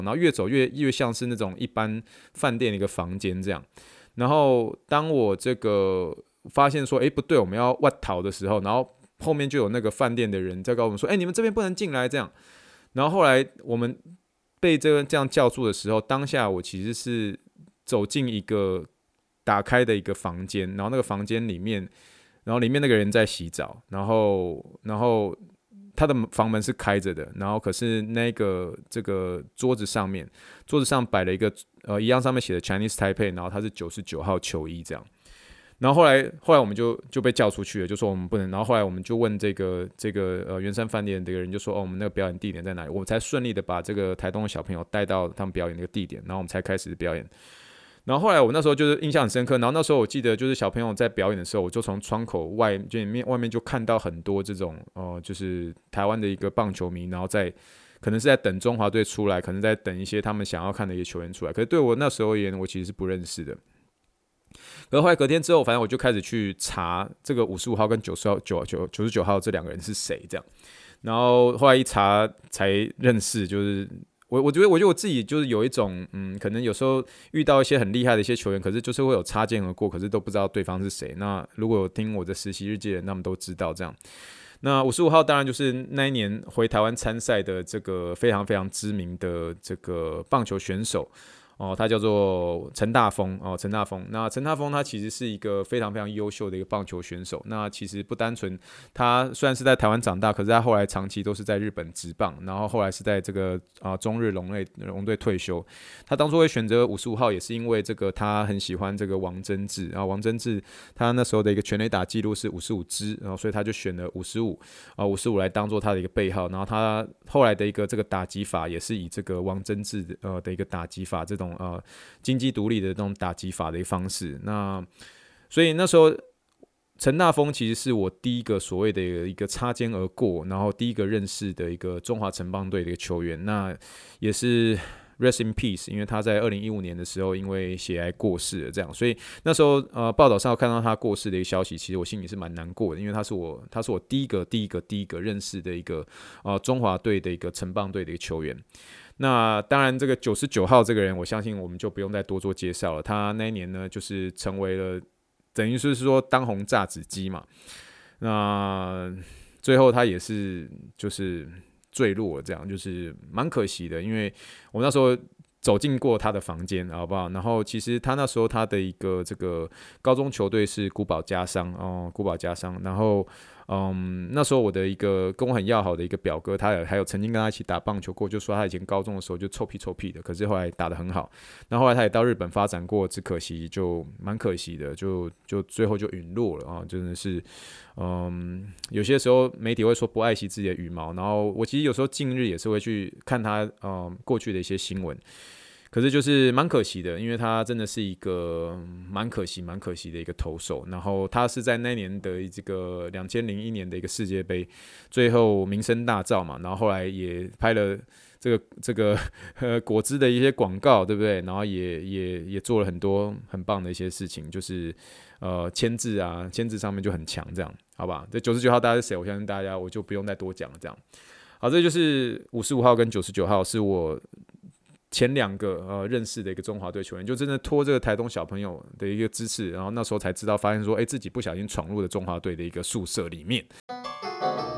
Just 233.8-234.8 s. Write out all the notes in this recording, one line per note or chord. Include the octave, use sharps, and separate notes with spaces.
B3
C#5 D5 A5 C6 C#6
F4 F#4 G#4 A4
D3 F#3 G#3 B3 C4 F#4
C#2 B2 A#3 D#4 A4